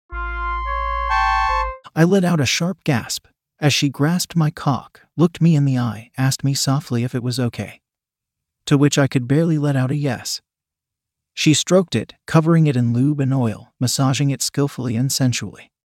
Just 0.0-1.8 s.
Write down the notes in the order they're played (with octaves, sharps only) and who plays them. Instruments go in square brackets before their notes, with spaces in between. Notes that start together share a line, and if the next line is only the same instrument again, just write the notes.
[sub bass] A1 [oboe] F4 [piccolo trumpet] C6
[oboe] C#5
[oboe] G5 [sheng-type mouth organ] A5 C#6
[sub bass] G#1 [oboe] C5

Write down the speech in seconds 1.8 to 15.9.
I let out a sharp gasp as she grasped my cock, looked me in the eye, asked me softly if it was okay. To which I could barely let out a yes. She stroked it, covering it in lube and oil, massaging it skillfully and sensually.